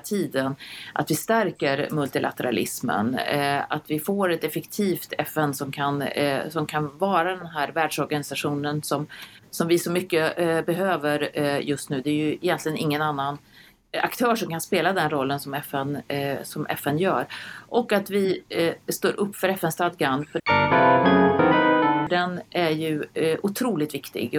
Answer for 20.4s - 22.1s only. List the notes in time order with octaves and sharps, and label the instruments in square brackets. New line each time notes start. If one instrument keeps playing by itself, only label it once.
[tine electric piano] G1 D4 A#4 A#5 D6 C#7
C3 F3 E4 F4 A4 B4
F#2 C#3 A3 G#4 G#6
D#3 E3 B3 C4 A#4
D#4 B4 B5
D3 A4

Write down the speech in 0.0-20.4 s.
tiden att vi stärker multilateralismen, att vi får ett effektivt FN som kan, som kan vara den här världsorganisationen som, som vi så mycket behöver just nu. Det är ju egentligen ingen annan aktör som kan spela den rollen som FN, eh, som FN gör. Och att vi eh, står upp för FN-stadgan, för